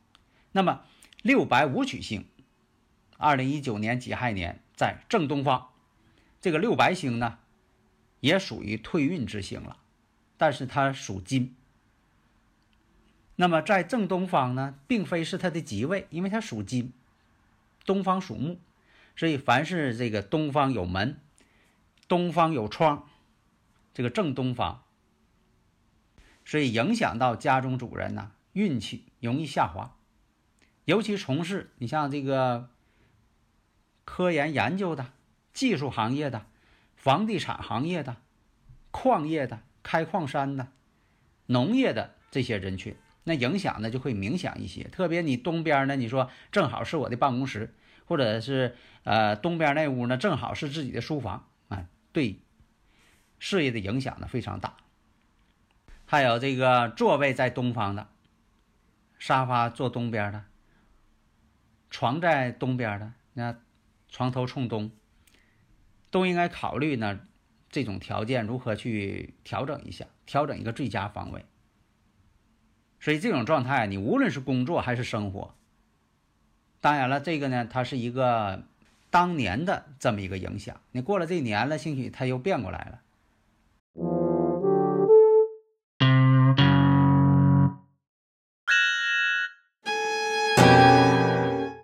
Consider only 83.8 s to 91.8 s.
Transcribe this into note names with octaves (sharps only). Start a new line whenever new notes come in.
E2 F3
D3 F#3 G4
A4
C3
F#2 C#3
F6 F#6 G#6 A#6 E7 F#7
A4 G#5
F2 B2 A#3 C#4 G4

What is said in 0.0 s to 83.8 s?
那么六白武曲星，二零一九年己亥年在正东方，这个六白星呢，也属于退运之星了，但是它属金。那么在正东方呢，并非是它的吉位，因为它属金，东方属木，所以凡是这个东方有门、东方有窗，这个正东方。所以影响到家中主人呢，运气容易下滑，尤其从事你像这个科研研究的、技术行业的、房地产行业的、矿业的、开矿山的、农业的这些人群，那影响呢就会明显一些。特别你东边呢，你说正好是我的办公室，或者是呃东边那屋呢正好是自己的书房啊，对事业的影响呢非常大。还有这个座位在东方的，沙发坐东边的，床在东边的，那床头冲东，都应该考虑呢。这种条件如何去调整一下，调整一个最佳方位。所以这种状态，你无论是工作还是生活，当然了，这个呢，它是一个当年的这么一个影响。你过了这年了，兴许它又变过来了。